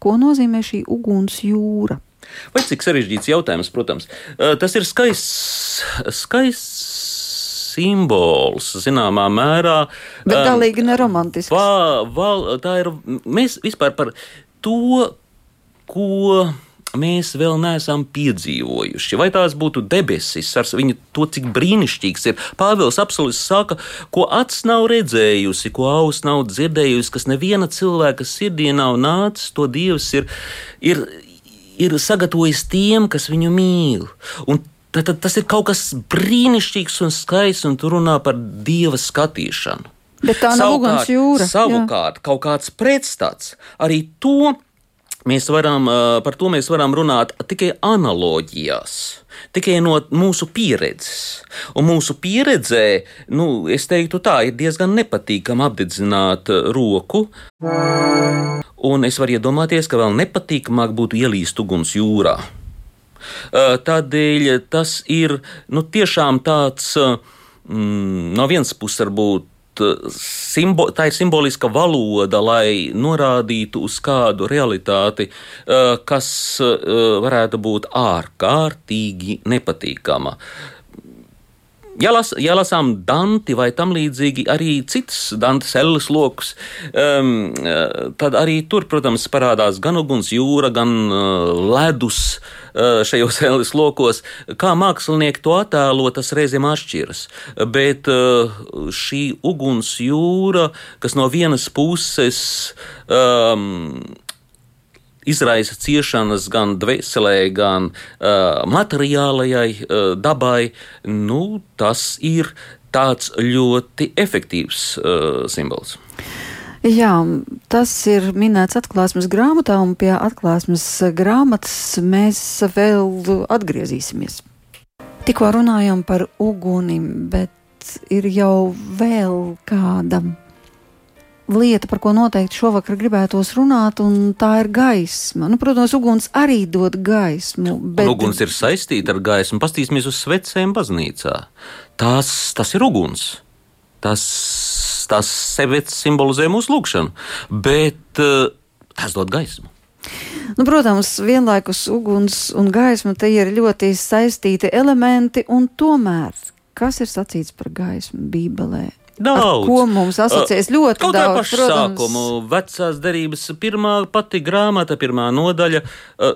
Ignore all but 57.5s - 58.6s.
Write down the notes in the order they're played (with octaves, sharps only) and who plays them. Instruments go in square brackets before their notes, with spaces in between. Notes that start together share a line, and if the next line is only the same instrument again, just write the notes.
[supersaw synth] D3 C#7 [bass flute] E3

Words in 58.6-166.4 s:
un es varu iedomāties, ka vēl nepatīkamāk būtu ielīst uguns jūrā. Tādēļ tas ir nu, tiešām tāds mm, no vienas puses varbūt. Simbo, tā ir simboliska valoda, lai norādītu uz kādu realitāti, kas varētu būt ārkārtīgi nepatīkama. Ja, las, ja lasām Danti vai tam līdzīgi arī citas Dantes elles lokus, um, tad arī tur, protams, parādās gan uguns jūra, gan uh, ledus uh, šajos elles lokos. Kā mākslinieki to attēlo, tas reizēm atšķiras. Bet uh, šī uguns jūra, kas no vienas puses um, izraisa ciešanas gan dvēselē, gan uh, materiālajai uh, dabai, nu, tas ir tāds ļoti efektīvs uh, simbols. Jā, tas ir minēts atklāsmes grāmatā, un pie atklāsmes grāmatas mēs vēl atgriezīsimies. Tikko runājām par uguni, bet ir jau vēl kāda lieta, par ko noteikti šovakar gribētos runāt, un tā ir gaisma. Nu, protams, uguns arī dod gaismu. Bet... Un uguns ir saistīta ar gaismu. Pastīsimies uz svecēm baznīcā. Tas, tas ir uguns. Tas, tas sevi simbolizē mūsu lūgšanu, bet uh, tas dod gaismu. Nu, protams, vienlaikus uguns un gaisma te ir ļoti saistīti elementi, un tomēr, kas ir sacīts par gaismu Bībelē? Daudz. Ar ko mums asociēs ļoti Kaut daudz? Kaut kā pašsākumu, vecās derības pirmā pati grāmata, pirmā nodaļa.